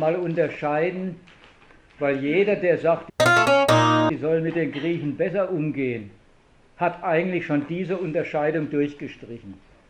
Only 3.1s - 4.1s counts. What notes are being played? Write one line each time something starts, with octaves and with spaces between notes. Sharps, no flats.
D#4
F4
A3
C#4
A#2 D#4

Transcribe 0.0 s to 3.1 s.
mal unterscheiden, weil jeder, der sagt,